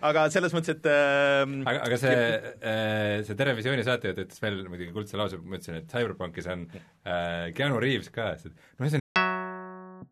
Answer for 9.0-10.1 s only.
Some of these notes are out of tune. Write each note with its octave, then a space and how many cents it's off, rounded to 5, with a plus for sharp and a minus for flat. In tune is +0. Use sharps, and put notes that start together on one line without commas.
F#3 +0 E5 -5